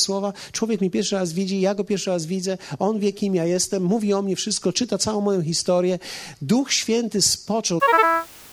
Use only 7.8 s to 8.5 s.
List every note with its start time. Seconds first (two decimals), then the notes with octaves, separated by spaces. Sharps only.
7.82 C#5
7.87 A#4
7.92 E4
7.98 A4
8.03 E4